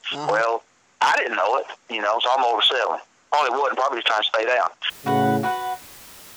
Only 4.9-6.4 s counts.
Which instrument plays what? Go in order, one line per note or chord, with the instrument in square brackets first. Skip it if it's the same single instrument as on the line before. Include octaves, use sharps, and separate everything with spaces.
[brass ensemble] A2 C#3 [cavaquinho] F#4 B4 F#5
[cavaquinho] F#4 B4 F#5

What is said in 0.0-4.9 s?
Uh-huh. Well, I didn't know it, you know, so I'm over seven. Probably wasn't, probably just trying to stay down.